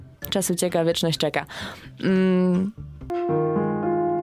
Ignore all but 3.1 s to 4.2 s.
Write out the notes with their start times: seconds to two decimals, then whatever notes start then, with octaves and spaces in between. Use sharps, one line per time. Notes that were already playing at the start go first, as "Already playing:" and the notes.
Already playing: F4
3.29 D#3
3.56 G#3
3.83 F4